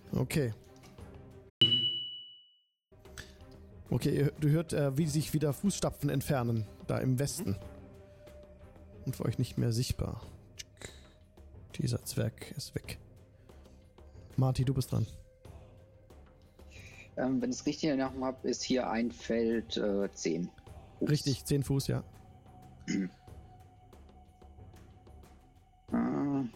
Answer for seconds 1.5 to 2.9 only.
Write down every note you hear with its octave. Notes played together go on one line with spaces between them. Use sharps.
F#7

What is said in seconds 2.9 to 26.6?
Okay, du hört, äh, wie sich wieder Fußstapfen entfernen, da im Westen. Und für euch nicht mehr sichtbar. Dieser Zwerg ist weg. Marty, du bist dran. Ähm, wenn ich es richtig in Erinnerung habe, ist hier ein Feld äh, 10. Fuß. Richtig, 10 Fuß, ja. Äh,